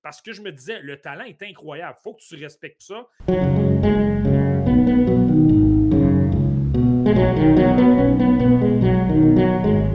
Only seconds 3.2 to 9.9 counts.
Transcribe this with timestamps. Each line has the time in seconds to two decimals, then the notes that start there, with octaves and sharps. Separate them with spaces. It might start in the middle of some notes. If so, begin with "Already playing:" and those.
3.28 F#3
3.41 F#2 C#3
3.56 G#3
3.83 F#1 G#3
4.25 F#2 C#3
4.66 B1 B3
4.87 B3
5.07 B2 F#3
5.28 D#3
5.49 G#1
5.91 F#2 C#3
6.32 C#2
6.74 B2
7.06 G#3
7.15 B1 F#3
7.36 D#3
7.57 B2 F#3
7.78 B3
7.98 B1 C#4
8.19 B3
8.39 B2 B3
8.61 G#3
8.81 B1 F#3
9.09 D#3
9.23 B2
9.36 F#3
9.64 G#1 G#3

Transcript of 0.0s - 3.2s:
Parce que je me disais, le talent est incroyable. Il faut que tu respectes ça.